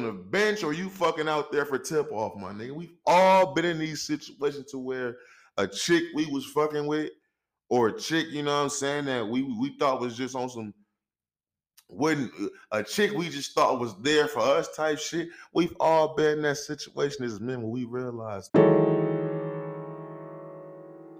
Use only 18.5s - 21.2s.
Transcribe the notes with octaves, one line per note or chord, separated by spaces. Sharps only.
D#3 E3 F#3 G#3 A4 C#5